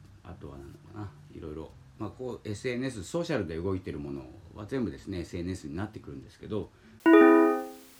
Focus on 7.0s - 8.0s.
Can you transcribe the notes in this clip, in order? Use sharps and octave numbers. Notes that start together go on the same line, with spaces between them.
E4
G#4
C4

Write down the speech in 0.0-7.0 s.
あとは何だかないろいろ、まあ、こう SNS ソーシャルで動いてるものは全部ですね SNS になってくるんですけど、